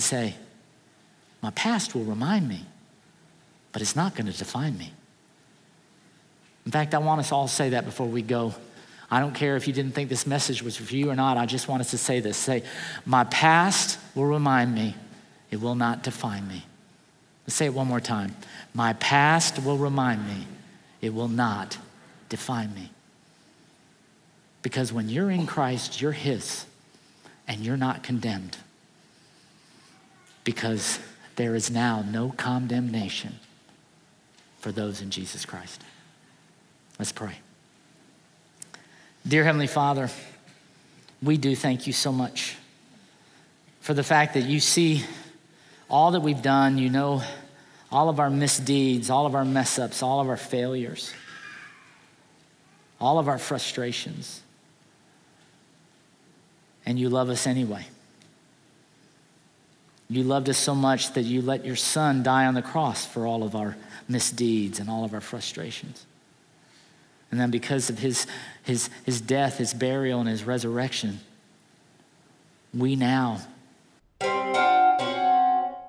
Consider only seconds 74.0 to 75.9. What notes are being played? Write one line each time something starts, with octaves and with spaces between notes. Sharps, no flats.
G3 C4
D4 F4 F#5 G5
C4 C#4 F#4 F#5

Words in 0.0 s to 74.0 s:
say, My past will remind me, but it's not going to define me. In fact, I want us all to say that before we go. I don't care if you didn't think this message was for you or not. I just want us to say this. Say, My past will remind me, it will not define me. Let's say it one more time. My past will remind me, it will not define me. Because when you're in Christ, you're His, and you're not condemned because there is now no condemnation for those in Jesus Christ. Let's pray. Dear Heavenly Father, we do thank you so much for the fact that you see all that we've done, you know all of our misdeeds, all of our mess ups, all of our failures, all of our frustrations. And you love us anyway. You loved us so much that you let your son die on the cross for all of our misdeeds and all of our frustrations. And then because of his, his, his death, his burial, and his resurrection, we now